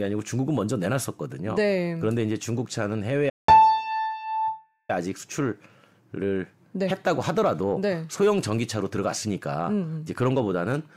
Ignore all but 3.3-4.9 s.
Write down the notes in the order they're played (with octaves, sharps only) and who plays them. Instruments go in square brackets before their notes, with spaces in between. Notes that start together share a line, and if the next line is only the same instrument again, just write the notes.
[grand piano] A5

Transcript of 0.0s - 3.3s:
게 아니고 중국은 먼저 내놨었거든요. 네. 그런데 이제 중국 차는 해외